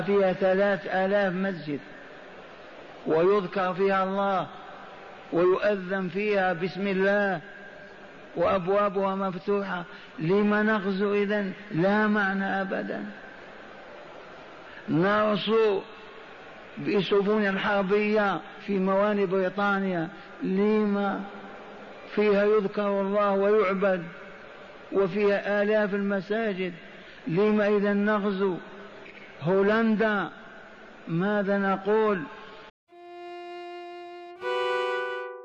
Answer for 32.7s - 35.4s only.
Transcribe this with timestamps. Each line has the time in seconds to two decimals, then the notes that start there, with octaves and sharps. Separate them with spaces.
32.93 F4
34.38 F#4 G4 B4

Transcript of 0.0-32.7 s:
فيها ثلاث آلاف مسجد ويذكر فيها الله ويؤذن فيها بسم الله وأبوابها مفتوحة. لما نغزو إذن؟ لا معنى أبدا. نرسو بسفن الحربية في موانئ بريطانيا. لما فيها يذكر الله ويعبد؟ وفيها آلاف المساجد. لما إذا نغزو هولندا؟ ماذا نقول؟